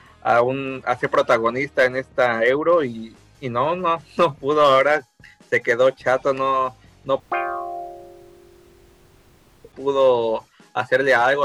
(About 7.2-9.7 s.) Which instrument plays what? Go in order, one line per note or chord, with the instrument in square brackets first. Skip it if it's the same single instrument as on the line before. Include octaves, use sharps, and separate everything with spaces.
[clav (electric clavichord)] F4 G4 C#5 D#5 F5 G5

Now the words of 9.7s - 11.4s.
pudo hacerle algo